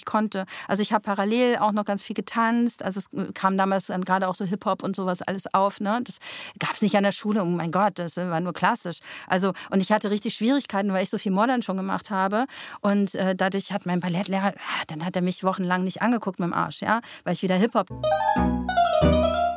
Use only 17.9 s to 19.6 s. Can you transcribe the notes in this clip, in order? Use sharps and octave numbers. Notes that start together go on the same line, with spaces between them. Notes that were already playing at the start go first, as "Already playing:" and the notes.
Already playing: C2 B2 A3
D#5
G5
A5
G#5
C2 B2 F#3 B3
F#5
F5
E5
D#5
D#2 D#3 F#3 B3 D5
D#5
E5
F5